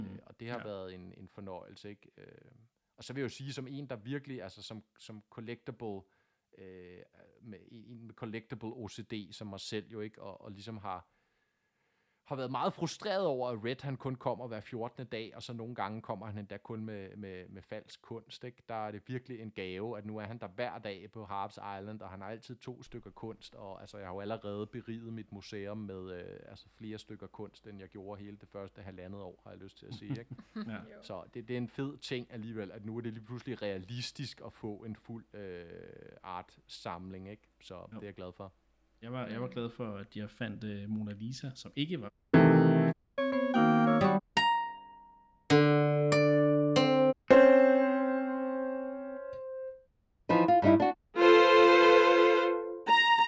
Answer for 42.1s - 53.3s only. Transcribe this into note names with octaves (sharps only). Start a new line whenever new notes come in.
C3 D#3 E3 A3
C4 C#5
B3 C5 C#5
D#3 A#3 D#4 F#4 G5
C#5 E6
G3 F#4 D#6
A#5
D3
D5
C4
C4 C#4 C5
E3 F3 D#4 B4
F4
G2 G3 D#4 E4
D4 F#4
F4 A4 B4 C5
A#5